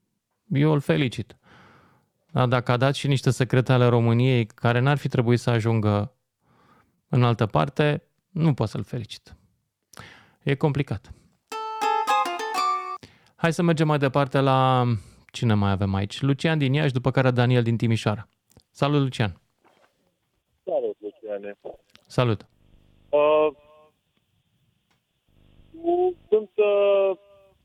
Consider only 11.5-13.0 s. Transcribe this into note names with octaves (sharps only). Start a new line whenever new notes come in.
A4
G#4 A4
C5 G#5 C6 D#6
F4
A4
F#4 C#6 D6